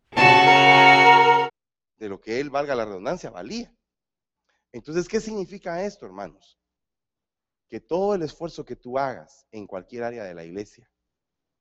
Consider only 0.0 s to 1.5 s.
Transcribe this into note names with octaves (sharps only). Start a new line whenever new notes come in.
C#3 F#4 A4 A5
A#4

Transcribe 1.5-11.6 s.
de lo que él, valga la redundancia, valía. Entonces, ¿qué significa esto, hermanos? Que todo el esfuerzo que tú hagas en cualquier área de la iglesia,